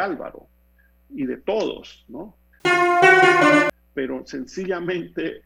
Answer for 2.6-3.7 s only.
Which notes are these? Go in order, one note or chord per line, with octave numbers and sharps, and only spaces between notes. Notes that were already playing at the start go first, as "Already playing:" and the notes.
F4
F#4
F4
D4
D4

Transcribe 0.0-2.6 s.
Álvaro y de todos, ¿no?